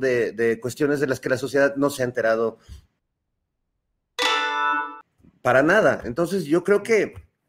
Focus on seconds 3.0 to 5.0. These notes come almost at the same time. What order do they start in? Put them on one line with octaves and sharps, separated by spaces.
B4 D4 A4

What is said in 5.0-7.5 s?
para nada. Entonces yo creo que